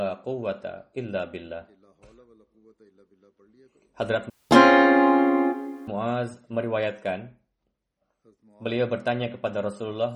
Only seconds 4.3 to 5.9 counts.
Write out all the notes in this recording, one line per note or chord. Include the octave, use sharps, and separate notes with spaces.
C4 C#4 F4 G#4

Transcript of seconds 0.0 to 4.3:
la quwwata illa billah. Hadrat